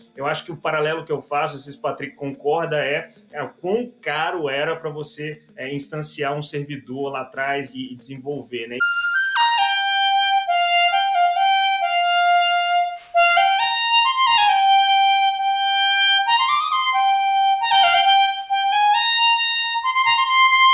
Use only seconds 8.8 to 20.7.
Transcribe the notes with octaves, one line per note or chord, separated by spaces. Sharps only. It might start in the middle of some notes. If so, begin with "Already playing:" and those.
Already playing: F6
G6
A#5
G5
F5
G5
F5
G5
F5
F5
G5
A#5
C6
C6
A#5
G#5
G5
G5
A#5
C6
D6
D#6
C6
G5
A#5
G5
F5
G5
G5
G5
G#5
A#5
C6
C6
A#5
C6
C6
C6